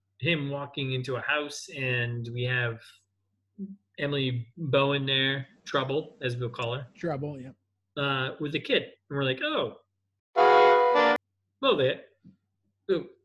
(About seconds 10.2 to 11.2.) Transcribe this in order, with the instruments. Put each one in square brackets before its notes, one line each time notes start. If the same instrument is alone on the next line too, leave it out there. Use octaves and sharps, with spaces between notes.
[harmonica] F#4 G#4 F5 [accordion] B4
[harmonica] A#3 D4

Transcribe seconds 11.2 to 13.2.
well, that. Oh,